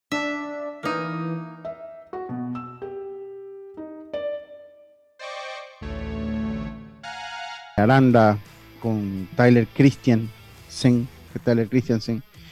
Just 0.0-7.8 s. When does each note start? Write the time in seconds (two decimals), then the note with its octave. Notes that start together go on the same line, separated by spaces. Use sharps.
0.12 D4 E5
0.83 E3 A#3 D#4
1.65 E5
2.13 F#4
2.29 B2
2.55 E6
2.82 G4
3.77 D#4
4.13 D5
5.19 C5 D5 D#5 G5 C#6 D6
5.81 A1 D2 A3 C#5
7.03 F5 F#5 G#5 A#5 F6 F#6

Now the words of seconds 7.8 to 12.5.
Aranda, con Tyler Christiansen, Tyler Christiansen,